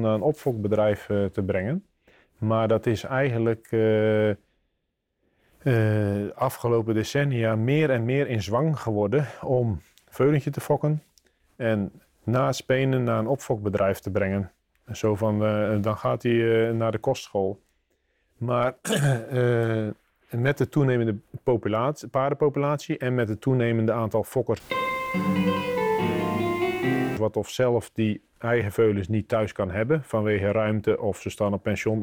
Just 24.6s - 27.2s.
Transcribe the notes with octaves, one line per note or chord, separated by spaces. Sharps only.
C5
G2 D3 F#3 C5
B4
C5
B4
A4
G#2 F3 A#3 D#4 F#4
F4
F4
F#4
C3 E3 G#3 C4 G4